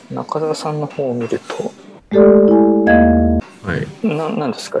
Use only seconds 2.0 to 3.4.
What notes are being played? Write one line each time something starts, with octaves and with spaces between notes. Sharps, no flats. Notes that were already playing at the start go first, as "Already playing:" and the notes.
G#3 A3 G4 A4 D5
E4 G#5
D#2 A#3 D#5 F5 G#6